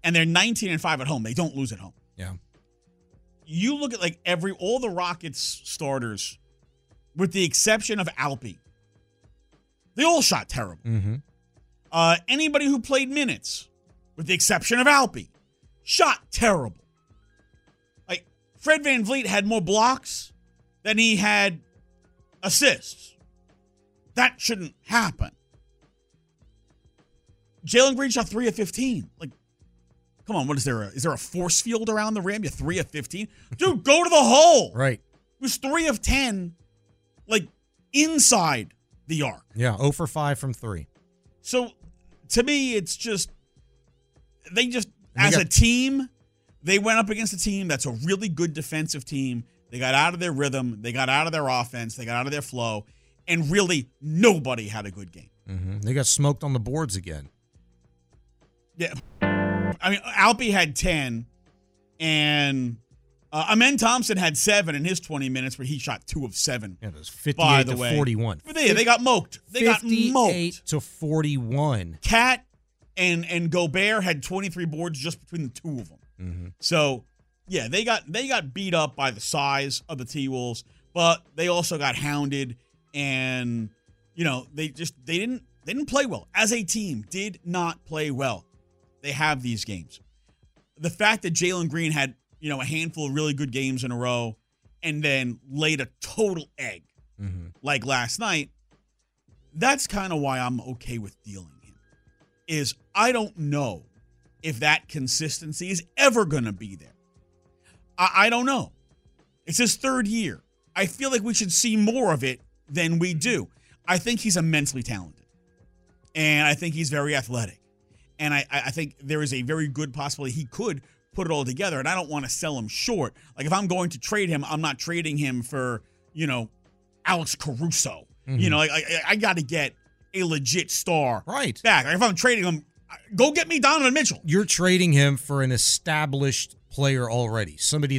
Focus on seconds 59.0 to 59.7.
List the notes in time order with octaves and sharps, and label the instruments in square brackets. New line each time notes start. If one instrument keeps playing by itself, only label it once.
[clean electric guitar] G2 F3 A3 D4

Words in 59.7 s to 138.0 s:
I mean, Alpi had ten, and uh, Amen Thompson had seven in his twenty minutes, where he shot two of seven. Yeah, it was 58 By the to way, 41. But they, they got moked. They got moked. to 41. KAT and and Gobert had 23 boards just between the two of them. Mm-hmm. So yeah, they got they got beat up by the size of the T Wolves, but they also got hounded and you know they just they didn't they didn't play well as a team. Did not play well. They have these games. The fact that Jalen Green had you know a handful of really good games in a row and then laid a total egg Mm-hmm. like last night, that's kind of why I'm okay with dealing him. Is I don't know if that consistency is ever going to be there. I, I don't know. It's his third year. I feel like we should see more of it than we do. I think he's immensely talented, and I think he's very athletic, and I, I I think there is a very good possibility he could put it all together. And I don't want to sell him short. Like if I'm going to trade him, I'm not trading him for you know Alex Caruso. You mm-hmm. know, like, I, I got to get a legit star Right. back. Like if I'm trading him, go get me Donovan Mitchell. You're trading him for an established player already, somebody